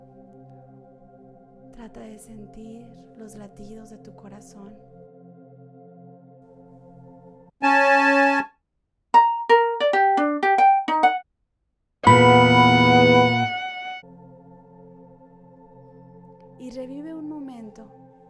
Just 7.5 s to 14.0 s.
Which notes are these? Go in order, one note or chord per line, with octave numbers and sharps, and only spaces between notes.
C#4 G#5 A5
A#5
A#4
D5
G4
D4
G4
G5
D#4
F#5
E2 A#2 B3 B4 F#5 B5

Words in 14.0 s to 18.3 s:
Y revive un momento